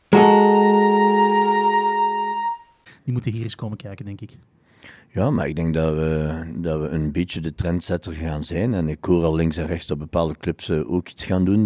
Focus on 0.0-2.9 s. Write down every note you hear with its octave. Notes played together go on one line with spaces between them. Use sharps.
G#3 F#4 A4 A#5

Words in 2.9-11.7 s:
die moeten hier eens komen kijken, denk ik. Ja, maar ik denk dat we, dat we een beetje de trendsetter gaan zijn. En ik hoor al links en rechts dat bepaalde clubs uh, ook iets gaan doen.